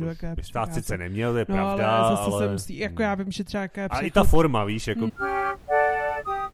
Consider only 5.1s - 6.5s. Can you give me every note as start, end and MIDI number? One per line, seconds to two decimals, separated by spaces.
5.19 5.50 61
5.19 5.50 67
5.19 5.50 89
5.69 6.18 69
5.69 6.18 74
5.69 6.18 78
6.25 6.44 67
6.25 6.44 87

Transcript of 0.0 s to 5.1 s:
jaké stát sice neměl, to je No, pravda, ale zase ale... se musí, jako já vím, že třeba jaké A i ta forma, víš, jako Hmm,